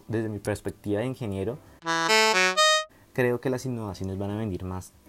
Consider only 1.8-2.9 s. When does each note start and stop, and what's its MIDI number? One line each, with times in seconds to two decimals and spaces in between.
1.85 2.06 52
2.08 2.29 57
2.33 2.49 54
2.57 2.78 75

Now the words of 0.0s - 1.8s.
desde mi perspectiva de ingeniero